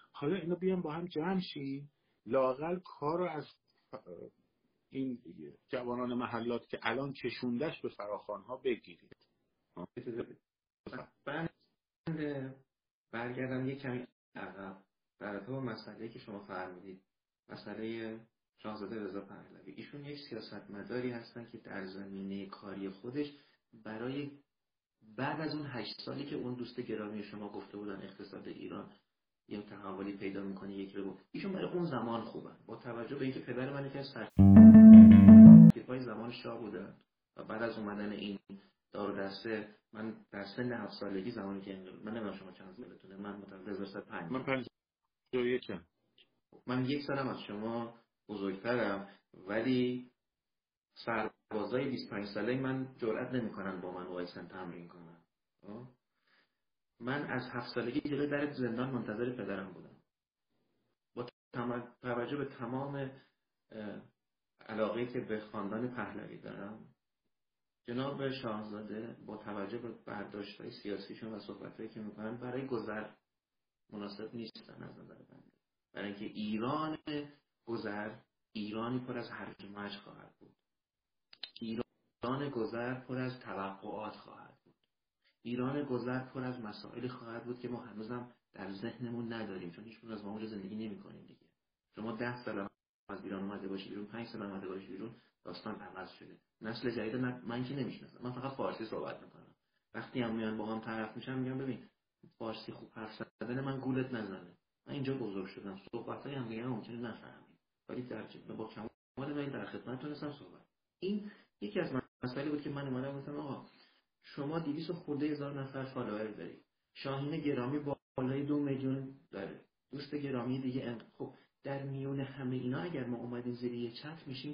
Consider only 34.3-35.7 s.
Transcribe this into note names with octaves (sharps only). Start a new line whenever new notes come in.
G2
A3
A3
G2
G2
A3
E3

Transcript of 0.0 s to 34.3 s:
حالا اینا بیان با هم جمع شی لاقل کار رو از این جوانان محلات که الان کشوندش به فراخان ها بگیرید برگردم یک کمی عقب. در تو مسئله که شما فرمودید. مسئله شاهزاده رضا پهلوی. ایشون یک سیاستمداری هستن که در زمینه کاری خودش برای بعد از اون هشت سالی که اون دوست گرامی شما گفته بودن اقتصاد ایران یه تحولی پیدا می‌کنه یک رو ایشون برای اون زمان خوبن. با توجه به اینکه پدر من یکی از